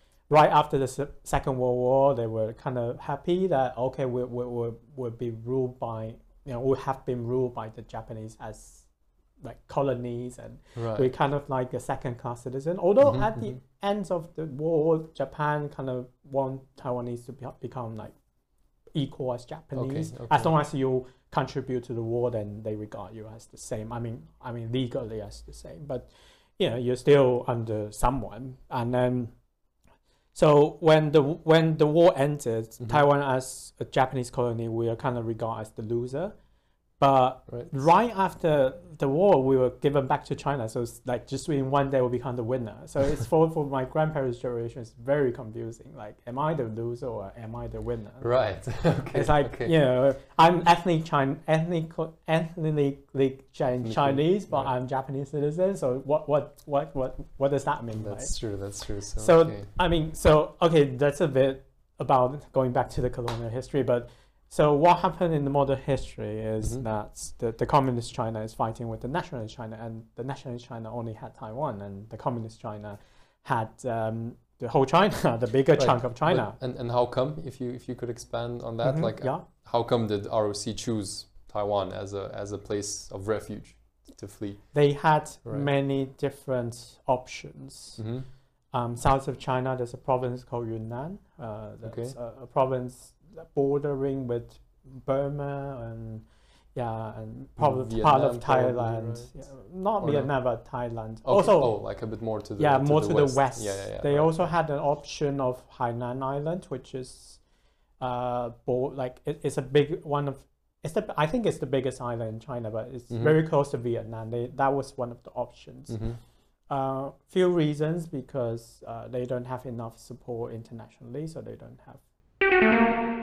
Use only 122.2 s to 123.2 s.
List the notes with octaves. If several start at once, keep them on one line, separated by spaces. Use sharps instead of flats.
G4
F#4
A3
A#3